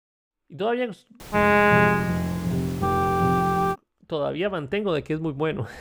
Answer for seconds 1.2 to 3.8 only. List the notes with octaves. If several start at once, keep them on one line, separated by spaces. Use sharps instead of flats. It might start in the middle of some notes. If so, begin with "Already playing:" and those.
F1 G#3
F2 C3
F1
F2
C3
F1 G4
F2 C3